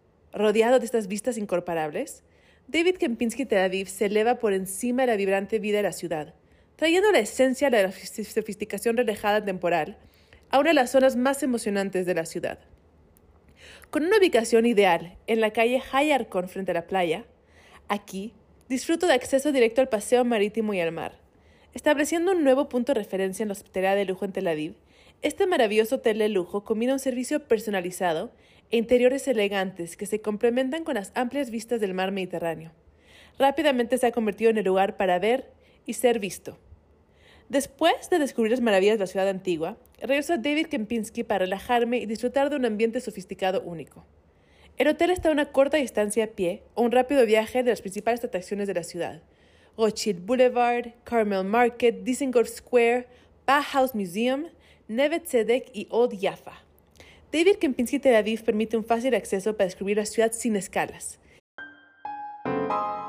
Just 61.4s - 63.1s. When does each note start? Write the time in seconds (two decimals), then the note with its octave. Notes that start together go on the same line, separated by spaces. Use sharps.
61.58 G6
62.05 G#5
62.45 C#3 F#3 A3 B3 C4
62.70 D#5 G#5 B5 C6 D#6 E6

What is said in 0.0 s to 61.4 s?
Rodeado de estas vistas incomparables, David Kempinski Tel Aviv se eleva por encima de la vibrante vida de la ciudad, trayendo la esencia de la sofisticación relajada temporal a una de las zonas más emocionantes de la ciudad. Con una ubicación ideal en la calle Hayarkon frente a la playa, aquí disfruto de acceso directo al paseo marítimo y al mar. Estableciendo un nuevo punto de referencia en la hospitalidad de lujo en Tel Aviv, este maravilloso hotel de lujo combina un servicio personalizado interiores elegantes que se complementan con las amplias vistas del mar Mediterráneo. Rápidamente se ha convertido en el lugar para ver y ser visto. Después de descubrir las maravillas de la ciudad antigua, regreso a David Kempinski para relajarme y disfrutar de un ambiente sofisticado único. El hotel está a una corta distancia a pie o un rápido viaje de las principales atracciones de la ciudad. Rothschild Boulevard, Carmel Market, Dizengoff Square, Bauhaus Museum, Neve Tzedek y Old Jaffa. David Kempinski Tel Aviv permite un fácil acceso para descubrir la ciudad sin escalas,